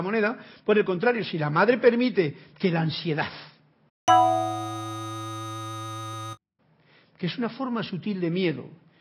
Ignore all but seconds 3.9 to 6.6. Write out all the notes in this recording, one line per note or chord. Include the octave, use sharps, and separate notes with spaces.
A2 E4 F#5 D#6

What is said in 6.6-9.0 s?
que es una forma sutil de miedo,